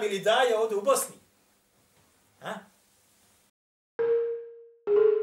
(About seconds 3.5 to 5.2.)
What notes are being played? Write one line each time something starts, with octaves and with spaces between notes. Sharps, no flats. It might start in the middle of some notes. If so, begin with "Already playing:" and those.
A#4
G#4
A4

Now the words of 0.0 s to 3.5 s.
ili daje ovdje u Bosni. Ha?